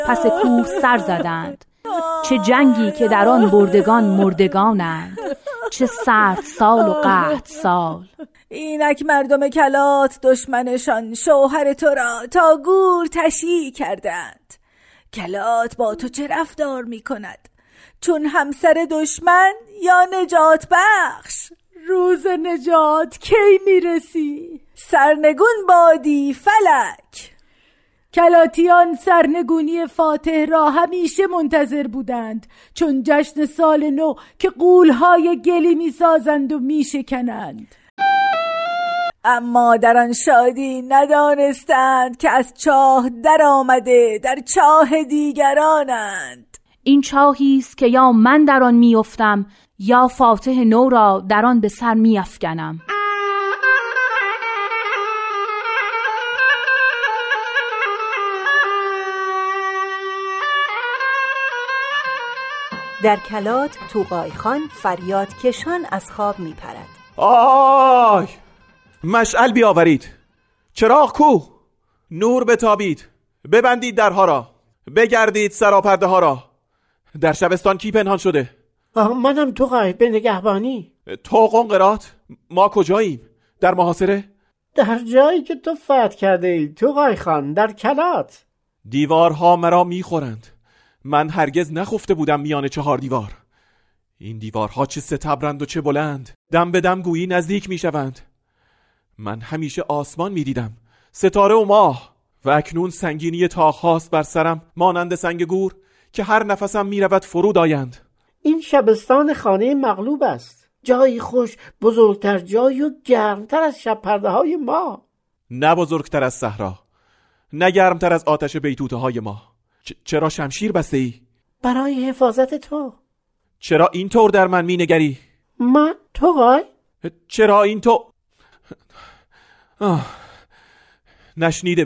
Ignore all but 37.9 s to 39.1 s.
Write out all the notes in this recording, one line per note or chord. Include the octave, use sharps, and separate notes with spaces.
G5
E5
F5